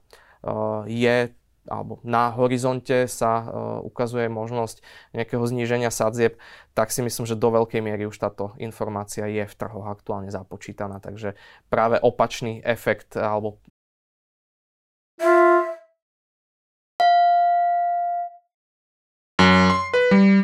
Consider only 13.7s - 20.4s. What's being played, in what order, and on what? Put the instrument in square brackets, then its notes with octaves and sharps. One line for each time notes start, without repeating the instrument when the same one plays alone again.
[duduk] F4 [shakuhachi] E5
[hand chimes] F5
[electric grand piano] F#2
C6
B4
G3